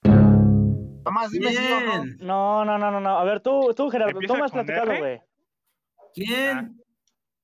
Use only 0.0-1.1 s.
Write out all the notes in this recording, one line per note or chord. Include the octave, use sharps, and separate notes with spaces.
C#2 G#2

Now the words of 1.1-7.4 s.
Jamás, dime si no. No, no, no, no. A ver, tú, tú, Gerardo, tú ¿Empieza me has platicado, güey. ¿Quién?